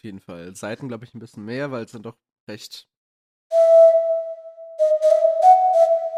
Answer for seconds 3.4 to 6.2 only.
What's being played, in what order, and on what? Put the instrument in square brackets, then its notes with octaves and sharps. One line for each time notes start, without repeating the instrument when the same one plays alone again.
[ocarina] E5
D#5
D#5
E5
F#5
E5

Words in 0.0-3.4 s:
jeden Fall. Seiten, glaube ich, ein bisschen mehr, weil es dann doch recht